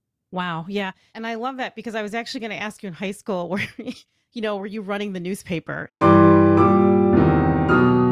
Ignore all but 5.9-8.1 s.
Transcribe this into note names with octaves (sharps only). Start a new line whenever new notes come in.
G2 E3 G3 C6 D6
A#2 G3 D6 E6
E2 C3 D#3
B2 F#3 D#6 F6